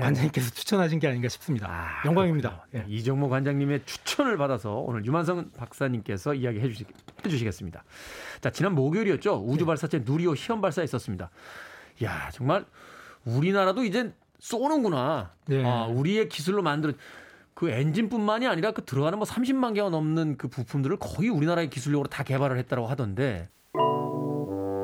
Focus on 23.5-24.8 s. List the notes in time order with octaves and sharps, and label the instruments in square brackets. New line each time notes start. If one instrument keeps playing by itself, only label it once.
[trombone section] B2 D3 [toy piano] F#4 A4 E5 B5
[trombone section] B2 D3
G2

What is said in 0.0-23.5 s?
관장님께서 추천하신 게 아닌가 싶습니다. 영광입니다. 예. 네, 이정모 관장님의 추천을 받아서 오늘 유만성 박사님께서 이야기 해주시, 해주시겠습니다. 자, 지난 목요일이었죠. 우주발사체 누리호 시험 발사 있었습니다. 야 정말 우리나라도 이제 쏘는구나. 네. 아, 우리의 기술로 만든 그 엔진뿐만이 아니라 그 들어가는 뭐 30만 개가 넘는 그 부품들을 거의 우리나라의 기술력으로 다 개발을 했다고 하던데